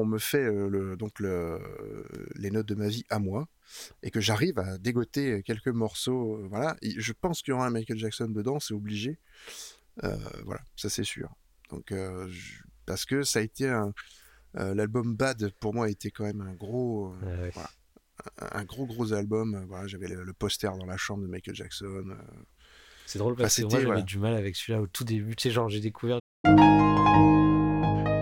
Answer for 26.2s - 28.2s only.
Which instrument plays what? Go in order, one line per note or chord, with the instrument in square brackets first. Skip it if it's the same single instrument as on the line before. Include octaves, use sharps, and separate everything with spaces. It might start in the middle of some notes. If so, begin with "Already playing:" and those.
[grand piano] G#1 G#2 D#3 [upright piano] F5
[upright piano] A#5
G#5
C6
C6
G#5
[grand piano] G#1 G#2 D#3 [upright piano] A#5
[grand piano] G#1 G#2 D#3 [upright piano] G#5
[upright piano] D#5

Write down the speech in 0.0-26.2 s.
on me fait euh, le, donc le, les notes de ma vie à moi et que j'arrive à dégoter quelques morceaux, euh, voilà, et je pense qu'il y aura un Michael Jackson dedans, c'est obligé. Euh, voilà, ça c'est sûr. Donc, je- parce que ça a été un. Euh, L'album Bad pour moi été quand même un gros, euh, Ouais. Voilà. un gros gros album. Euh, Voilà, j'avais le, le poster dans la chambre de Michael Jackson. C'est drôle parce Enfin, que moi j'avais du mal avec celui-là au tout début. Tu sais, genre j'ai découvert